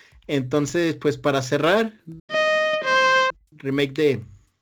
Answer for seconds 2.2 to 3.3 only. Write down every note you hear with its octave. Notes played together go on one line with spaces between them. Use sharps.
D#5
C5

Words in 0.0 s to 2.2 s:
Entonces, pues para cerrar,